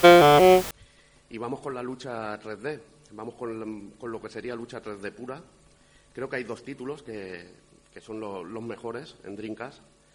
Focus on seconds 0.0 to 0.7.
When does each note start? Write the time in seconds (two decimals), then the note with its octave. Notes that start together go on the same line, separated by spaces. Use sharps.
0.04 F3
0.21 D3
0.39 F#3